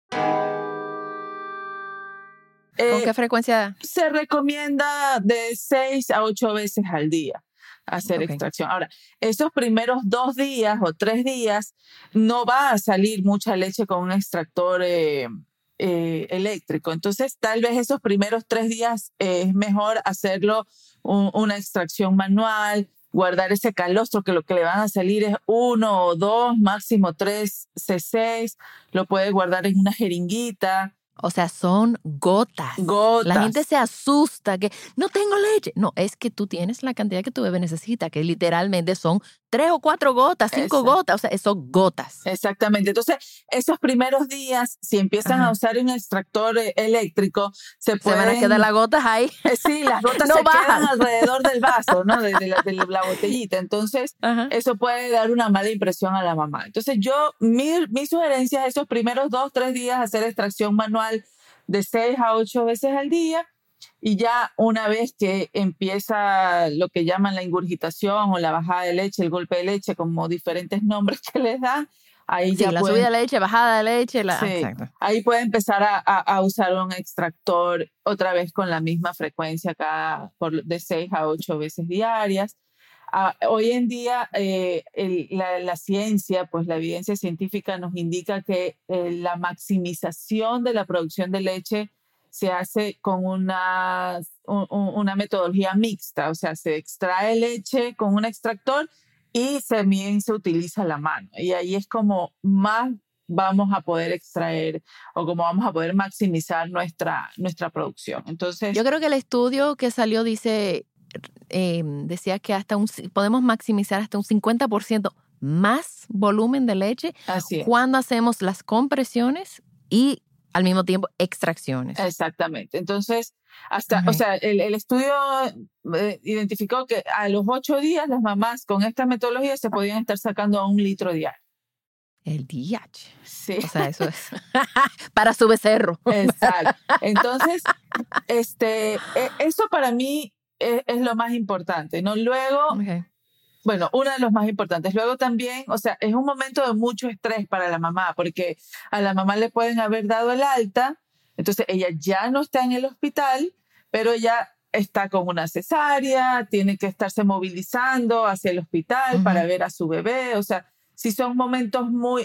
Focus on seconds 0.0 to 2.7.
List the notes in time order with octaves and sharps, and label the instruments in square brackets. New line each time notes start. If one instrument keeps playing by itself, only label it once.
[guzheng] D#3 G#3 B3 [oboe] G4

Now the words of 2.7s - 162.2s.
¿Con qué frecuencia? Se recomienda de seis a ocho veces al día hacer extracción. Ahora, esos primeros dos días o tres días no va a salir mucha leche con un extractor eh, eh, eléctrico. Entonces, tal vez esos primeros tres días eh, es mejor hacerlo una extracción manual, guardar ese calostro que lo que le van a salir es uno o dos, máximo tres C6, lo puede guardar en una jeringuita o sea, son gotas. Gotas. La gente se asusta que no tengo leche. No, es que tú tienes la cantidad que tu bebé necesita, que literalmente son tres o cuatro gotas, cinco gotas, o sea, son gotas. Exactamente. Entonces, esos primeros días, si empiezan a usar un extractor eh, eléctrico, se pueden... Se van a quedar las gotas ahí. Eh, sí, las gotas no se quedan alrededor del vaso, ¿no? De, la, de la, botellita. Entonces, eso puede dar una mala impresión a la mamá. Entonces, yo, mi, mi sugerencia es esos primeros dos, tres días hacer extracción manual de seis a ocho veces al día y ya una vez que empieza lo que llaman la ingurgitación o la bajada de leche, el golpe de leche, como diferentes nombres que les dan, ahí ya la pueden, subida de leche, bajada de leche, la, ahí puede empezar a, a, usar un extractor otra vez con la misma frecuencia cada por de 6 a 8 veces diarias. Ah, hoy en día eh, la, la, ciencia, pues la evidencia científica nos indica que eh, la maximización de la producción de leche se hace con una, una metodología mixta, o sea, se extrae leche con un extractor y también se utiliza la mano. Y ahí es como más vamos a poder extraer o como vamos a poder maximizar nuestra, nuestra producción. Entonces, yo creo que el estudio que salió dice, eh, decía que hasta un, podemos maximizar hasta un 50% más volumen de leche cuando hacemos las compresiones y al mismo tiempo extracciones. Exactamente. Entonces, hasta, o sea, el, estudio eh, identificó que a los ocho días las mamás con esta metodología se podían estar sacando un litro diario. El DH. Sí. O sea, eso es para su becerro. Exacto. Entonces, este, e, eso para mí es, lo más importante, ¿no? Luego, bueno, uno de los más importantes. Luego también, o sea, es un momento de mucho estrés para la mamá, porque a la mamá le pueden haber dado el alta, entonces ella ya no está en el hospital, pero ella está con una cesárea, tiene que estarse movilizando hacia el hospital para ver a su bebé, o sea, si son momentos muy...